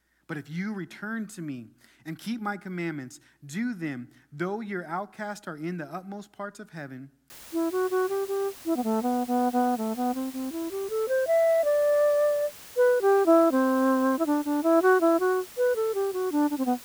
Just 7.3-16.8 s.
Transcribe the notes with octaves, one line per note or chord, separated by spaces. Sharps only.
E4
F#4
F#4
G4
G4
E4
B3
A3
B3
B3
B3
A3
B3
C4
C4
E4
G4
A4
C5
E5
D5
B4
G4
E4
C4
E4
D4
D4
E4
F#4
E4
F#4
B4
A4
G4
F#4
D4
D4
C4
B3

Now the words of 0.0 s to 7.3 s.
but if you return to me and keep my commandments, do them, though your outcasts are in the utmost parts of heaven,